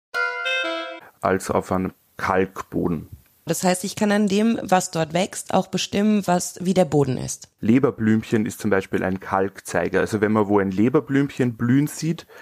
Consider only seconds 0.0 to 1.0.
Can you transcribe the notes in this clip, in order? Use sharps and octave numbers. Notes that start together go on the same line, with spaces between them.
B4 F5
C5
E4